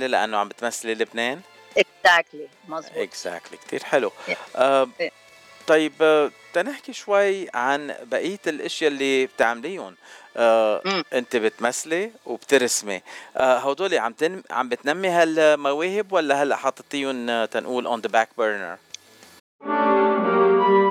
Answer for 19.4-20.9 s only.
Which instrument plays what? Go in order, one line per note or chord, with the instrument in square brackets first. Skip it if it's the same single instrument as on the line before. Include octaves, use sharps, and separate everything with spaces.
[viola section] A3 C#4 D4 G4
F#3 G#3 A#3 G4
G3 B5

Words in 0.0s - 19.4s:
لأنه عم بتمثلي لبنان؟ exactly مظبوط exactly كثير حلو Yeah. آه Yeah. طيب آه، تنحكي شوي عن بقية الأشياء اللي بتعمليهم آه. أنت بتمثلي وبترسمي آه هدول عم تن... عم بتنمي هالمواهب ولا هلأ حاططيهم آه، تنقول on the back burner